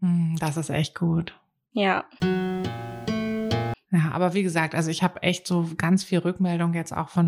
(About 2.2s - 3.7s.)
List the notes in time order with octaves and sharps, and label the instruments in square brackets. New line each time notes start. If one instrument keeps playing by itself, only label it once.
[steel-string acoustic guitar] F#3
A#2
A3
A#2